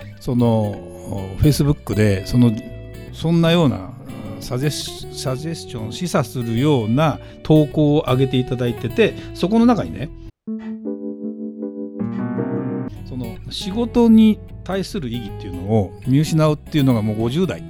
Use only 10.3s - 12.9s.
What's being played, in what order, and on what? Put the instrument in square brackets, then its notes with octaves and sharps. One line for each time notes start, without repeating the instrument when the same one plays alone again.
[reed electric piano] A3
D4 G4 B4
A3
D4 G4 B4
[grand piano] A#2 [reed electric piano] G3
[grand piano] B2
[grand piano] C3 [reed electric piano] B3 D4 F4 A#4
[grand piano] C3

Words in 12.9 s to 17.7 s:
その仕事に対する意義っていうのを見失うっていうのがもう50代。